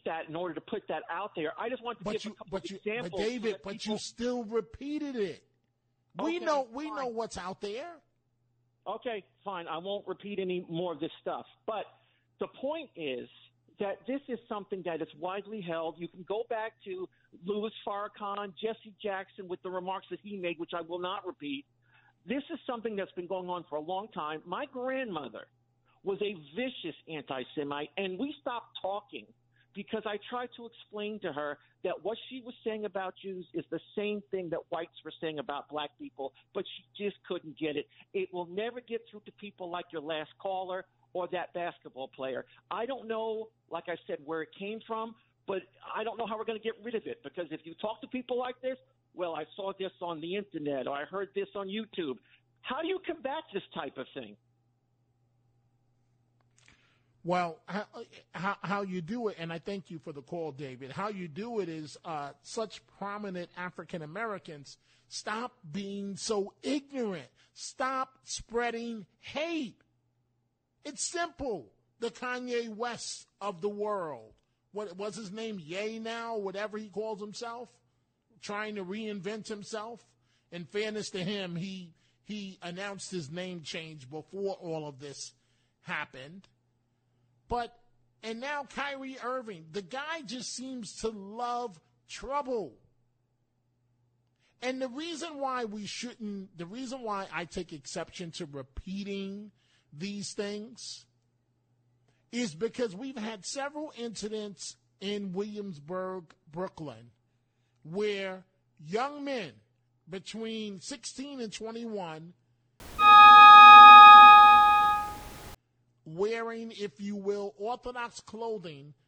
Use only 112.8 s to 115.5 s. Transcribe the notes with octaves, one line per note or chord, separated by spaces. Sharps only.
G#5 D#6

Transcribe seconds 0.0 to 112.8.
that in order to put that out there. I just wanted to But give you, a couple but of you, examples. but David, but people- you still repeated it. We Okay, know, we fine. know what's out there. Okay, fine. I won't repeat any more of this stuff. But the point is that this is something that is widely held. You can go back to Louis Farrakhan, Jesse Jackson with the remarks that he made, which I will not repeat. This is something that's been going on for a long time. My grandmother was a vicious anti Semite, and we stopped talking because I tried to explain to her that what she was saying about Jews is the same thing that whites were saying about black people, but she just couldn't get it. It will never get through to people like your last caller or that basketball player. I don't know, like I said, where it came from, but I don't know how we're going to get rid of it because if you talk to people like this, well, I saw this on the internet or I heard this on YouTube. How do you combat this type of thing? Well, how, how, you do it, and I thank you for the call, David. How you do it is uh, such prominent African Americans stop being so ignorant. Stop spreading hate. It's simple. The Kanye West of the world. What was his name? Ye now, whatever he calls himself, trying to reinvent himself. In fairness to him, he he announced his name change before all of this happened. But and now Kyrie Irving, the guy just seems to love trouble. And the reason why we shouldn't, the reason why I take exception to repeating these things is because we've had several incidents in Williamsburg, Brooklyn, where young men between 16 and 21